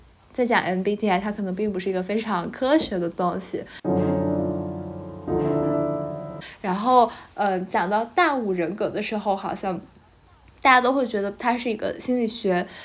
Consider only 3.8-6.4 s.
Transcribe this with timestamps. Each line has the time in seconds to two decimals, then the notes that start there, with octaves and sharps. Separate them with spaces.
3.84 F#2 D3 F3 C#4 D#4
4.02 C#4 D#4
4.20 D4 E4
4.38 D#4 F4
5.27 D#2 D3 F3 D#4 F4
5.45 D4 E4
5.63 D4 E4